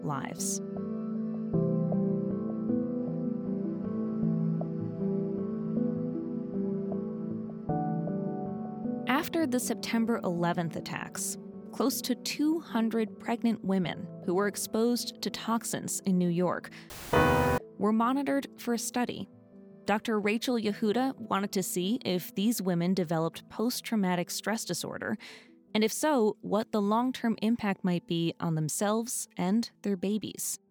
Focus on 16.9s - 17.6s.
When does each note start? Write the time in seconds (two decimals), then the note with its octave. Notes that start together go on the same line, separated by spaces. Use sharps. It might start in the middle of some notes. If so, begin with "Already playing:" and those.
17.13 F1 D#2 D#3 B3 B4